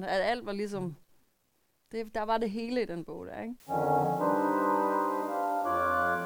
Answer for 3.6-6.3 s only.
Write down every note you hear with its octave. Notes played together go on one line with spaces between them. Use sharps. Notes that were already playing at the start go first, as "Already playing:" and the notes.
F2 D3 D#3 C#4
G3 D4 D#4 B4 C5
D4 F5
F2 F4 C#5 D6 F#6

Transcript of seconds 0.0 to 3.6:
At alt var ligesom, det, der var det hele i den bog der, ikke?